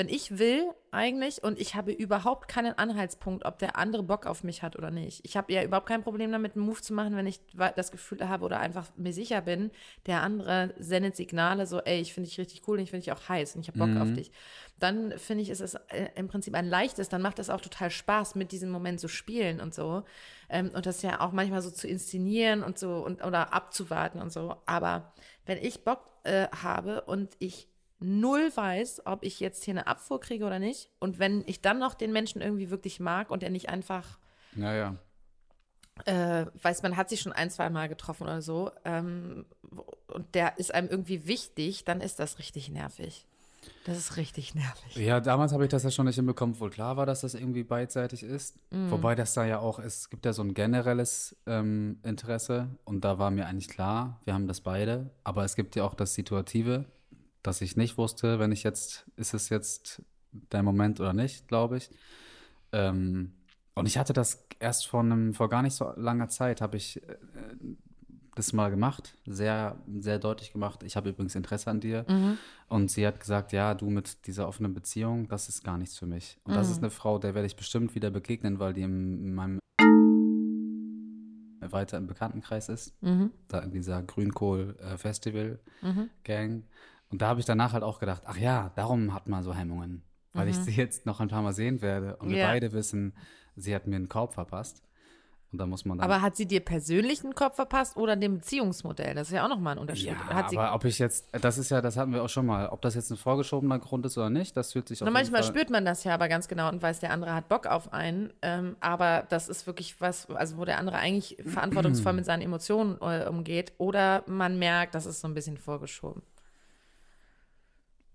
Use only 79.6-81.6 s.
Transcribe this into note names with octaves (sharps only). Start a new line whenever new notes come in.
A3 D#4 A4 A#5 F6 A#6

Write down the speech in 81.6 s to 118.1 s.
erweiterten Bekanntenkreis ist. Da in dieser Grünkohl-Festival-Gang. Und da habe ich danach halt auch gedacht, ach ja, darum hat man so Hemmungen. Weil ich sie jetzt noch ein paar Mal sehen werde. Und wir Ja. beide wissen, sie hat mir einen Korb verpasst. Und da muss man dann Aber hat sie dir persönlich einen Kopf verpasst oder dem Beziehungsmodell? Das ist ja auch nochmal ein Unterschied. Ja, hat sie, aber ob ich jetzt, das ist ja, das hatten wir auch schon mal, ob das jetzt ein vorgeschobener Grund ist oder nicht, das fühlt sich jeden manchmal Fall, spürt man das ja aber ganz genau und weiß, der andere hat Bock auf einen. Ähm, aber das ist wirklich was, also wo der andere eigentlich verantwortungsvoll mit seinen Emotionen äh, umgeht. Oder man merkt, das ist so ein bisschen vorgeschoben.